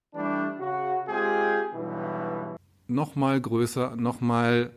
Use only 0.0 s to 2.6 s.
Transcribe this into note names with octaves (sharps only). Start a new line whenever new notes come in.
E3 G3 A3 D4
C#3 F#4
G#3 C4 F4 G4 G#4
B1 G2 B2 E3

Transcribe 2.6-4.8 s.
noch mal größer, noch mal